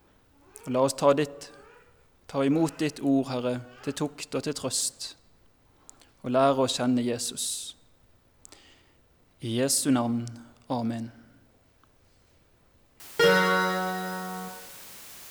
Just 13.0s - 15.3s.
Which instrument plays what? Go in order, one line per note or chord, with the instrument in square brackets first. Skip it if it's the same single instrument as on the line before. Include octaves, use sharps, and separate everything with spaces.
[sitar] F#3 A#4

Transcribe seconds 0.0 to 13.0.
Og la oss ta, ditt, ta imot ditt ord, Herre, til tukt og til trøst, og lære å kjenne Jesus. I Jesu navn. Amen.